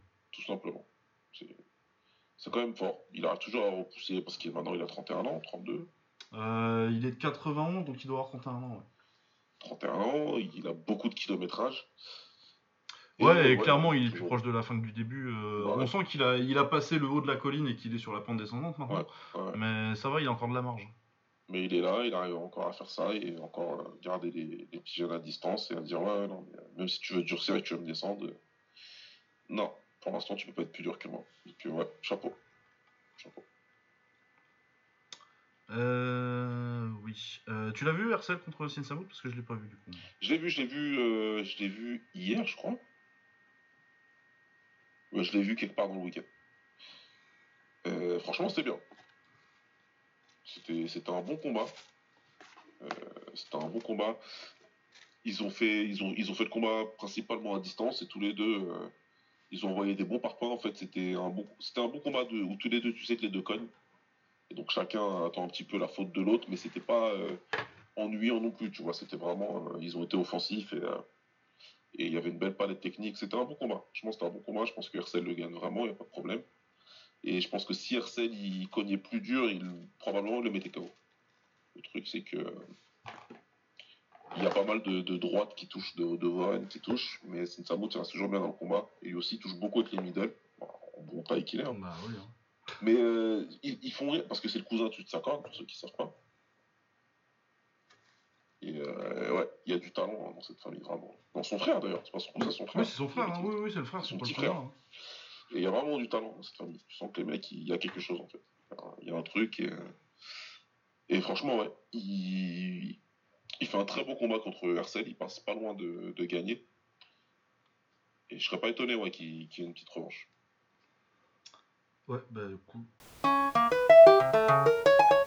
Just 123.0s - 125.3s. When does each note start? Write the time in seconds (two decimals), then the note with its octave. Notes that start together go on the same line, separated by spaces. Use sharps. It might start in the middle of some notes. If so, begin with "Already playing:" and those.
123.24 C#4
123.55 A#3
123.71 B4
123.89 E5
124.06 G4
124.20 C3
124.33 A3
124.48 C#3
124.66 A#4
124.86 C#5
124.99 G#5
125.11 C#5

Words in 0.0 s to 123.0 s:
tout simplement. C'est quand même fort. Il arrive toujours à repousser, parce qu'il maintenant il a 31 ans, 32. euh, il est de 91, donc il doit avoir 31 ans. Ouais, 31 ans, il a beaucoup de kilométrage. Et, ouais, et clairement, il est plus proche de la fin que du début. euh, Ouais. On sent qu'il a, il a passé le haut de la colline et qu'il est sur la pente descendante maintenant. Ouais. Mais ça va, il a encore de la marge. Mais il est là, il arrive encore à faire ça et encore à garder les, les petits jeunes à distance et à dire ouais, non, mais, même si tu veux durcir et que tu veux me descendre, non, pour l'instant tu peux pas être plus dur que moi. Donc euh, ouais, chapeau. Chapeau. Euh, oui. Euh, tu l'as vu, Hercel contre Sinsamout Parce que je l'ai pas vu du coup. Je l'ai vu, je l'ai vu, euh, je l'ai vu hier, je crois. Ouais, je l'ai vu quelque part dans le week-end. Euh, franchement, c'était bien. C'était, c'était un bon combat. C'était un bon combat. Ils ont fait, ils ont, ils ont fait le combat principalement à distance et tous les deux, ils ont envoyé des bons parpaings. En fait, c'était un bon, c'était un bon combat de, où tous les deux, tu sais que les deux cognent. Et donc chacun attend un petit peu la faute de l'autre, mais c'était pas euh, ennuyant non plus, tu vois. C'était vraiment, euh, ils ont été offensifs et euh, et il y avait une belle palette technique. C'était un bon combat. Je pense que c'était un bon combat. Je pense que Hercel le gagne vraiment, il n'y a pas de problème. Et je pense que si Hercel il cognait plus dur, il probablement le mettait KO. Le truc c'est que il y a pas mal de, de droites qui touchent, de, de Warren qui touchent, mais Sinsamu reste toujours bien dans le combat. Et lui aussi touche beaucoup avec les middle. Bon, en bon taille qu'il est. hein. Bah oui. hein. Mais euh, ils, ils font rire parce que c'est le cousin de Tsutsakan, pour ceux qui ne savent pas. Et euh, ouais, il y a du talent hein, dans cette famille, vraiment. Dans son frère d'ailleurs, c'est pas son cousin, c'est son frère. Oui, c'est son frère. hein. Oui, oui, c'est le frère. Son pas petit frère. Et il y a vraiment du talent dans cette famille. Tu sens que les mecs, il y a quelque chose en fait. Il y a un truc. Et, euh, et franchement, ouais, il... il fait un très beau combat contre Hercel. Il passe pas loin de, de gagner. Et je serais pas étonné ouais, qu'il y ait une petite revanche. Ouais, bah du coup,